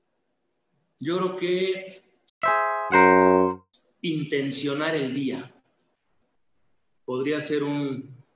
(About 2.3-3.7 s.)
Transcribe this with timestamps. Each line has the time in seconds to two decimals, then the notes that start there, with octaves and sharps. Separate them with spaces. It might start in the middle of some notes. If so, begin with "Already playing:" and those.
2.43 G#4 C5 E5
2.92 F#2 A#4 C5 F#5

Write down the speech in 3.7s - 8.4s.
intencionar el día podría ser un,